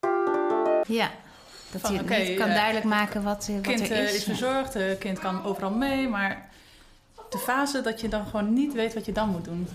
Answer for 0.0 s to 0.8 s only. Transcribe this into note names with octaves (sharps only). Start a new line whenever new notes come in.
F4 G4
D4
D5
A3
D#5